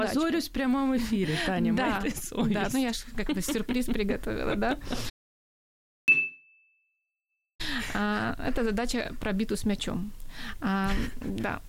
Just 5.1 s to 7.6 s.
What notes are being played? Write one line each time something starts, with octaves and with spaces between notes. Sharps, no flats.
E7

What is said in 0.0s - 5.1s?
Опозорюсь в прямому ефірі, Таня, Да, майте совість. да, ну я ж как бы сюрприз приготовила, да.